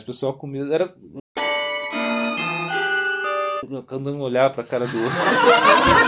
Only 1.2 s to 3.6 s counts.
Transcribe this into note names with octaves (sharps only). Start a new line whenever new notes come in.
A4 D5 B5 C#7
A#3 D4 E4 D#6
E3 F3 F4 C7 E7 G7
G4 G#4 G5 F#6
D5 D#6